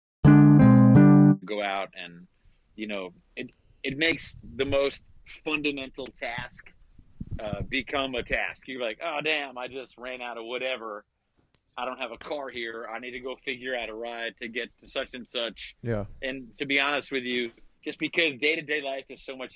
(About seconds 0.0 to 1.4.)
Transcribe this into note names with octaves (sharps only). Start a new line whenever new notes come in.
D3 G#3 D4
B2 G#3 C4
D3 G3 D4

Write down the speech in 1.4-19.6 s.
go out and you know it it makes the most fundamental task uh, become a task. You're like, oh damn, I just ran out of whatever. I don't have a car here. I need to go figure out a ride to get to such and such. Yeah. And to be honest with you, just because day to day life is so much